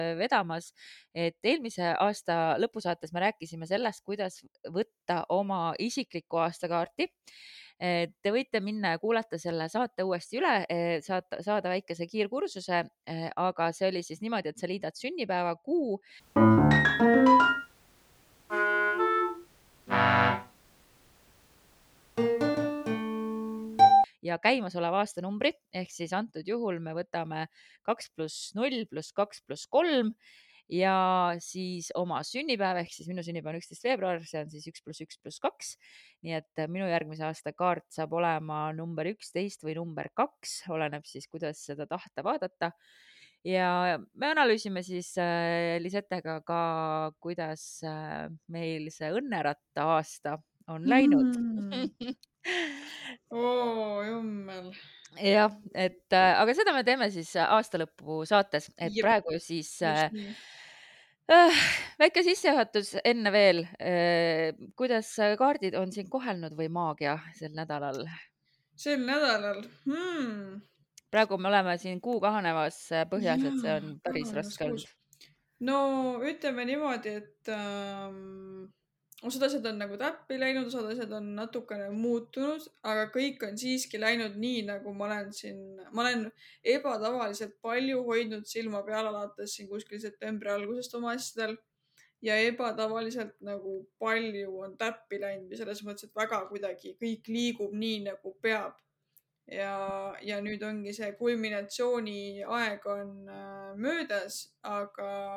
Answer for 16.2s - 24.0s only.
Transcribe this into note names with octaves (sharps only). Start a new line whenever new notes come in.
A2
D2
A#6
G#6
A#3
C4
B5
F6
G#3 F4
A4
G2 B2
A#3
D4
D4
A3
G5